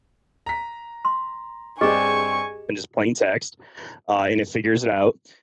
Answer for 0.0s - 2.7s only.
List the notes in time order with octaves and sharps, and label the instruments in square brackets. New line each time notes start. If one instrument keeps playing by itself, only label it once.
[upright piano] A#5 B6
[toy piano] C6
[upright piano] G2 C4 D4 [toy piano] G4 G#4 D#5 [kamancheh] G#5 C#6